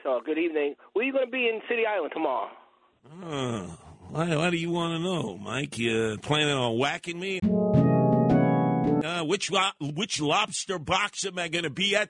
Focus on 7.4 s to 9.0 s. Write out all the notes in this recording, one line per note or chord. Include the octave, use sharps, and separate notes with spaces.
F#3 G#3 A3
C3 E3 A3 C#4 D#5
A#3
E3 B3 C#4 E4 C#5 F#5
D4 A4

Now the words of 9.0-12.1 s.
Uh, which lo- which lobster box am I going to be at?